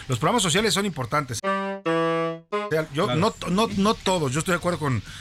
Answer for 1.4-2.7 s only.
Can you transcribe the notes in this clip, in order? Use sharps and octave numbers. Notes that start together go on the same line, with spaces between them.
G3
E3
G#3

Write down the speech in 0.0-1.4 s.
Los programas sociales son importantes.